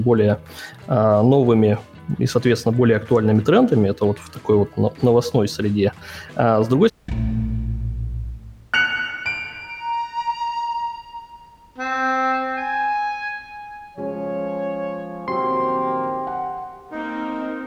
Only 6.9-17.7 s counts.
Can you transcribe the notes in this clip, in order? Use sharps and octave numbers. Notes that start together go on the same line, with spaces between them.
A#1 A2
F#6 C#7 F7
D7
A#5
C4
G#5
F3 G#3 C#4 C#5
A#1 D#3 F#3 A#3 C4 G4 C6
F#5
A#3 C4 D#4 A#4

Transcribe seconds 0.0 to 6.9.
более а, новыми и, соответственно, более актуальными трендами. Это вот в такой вот новостной среде. А с другой